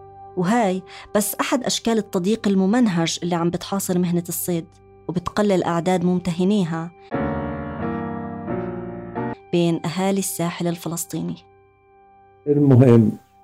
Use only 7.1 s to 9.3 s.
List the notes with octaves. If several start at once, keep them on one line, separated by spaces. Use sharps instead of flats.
E1 D2 D3 A#3 C#4
G2 E3 A#3
A#1 A#2 F#3
B2 A#3 D4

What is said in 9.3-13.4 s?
بين أهالي الساحل الفلسطيني. المهم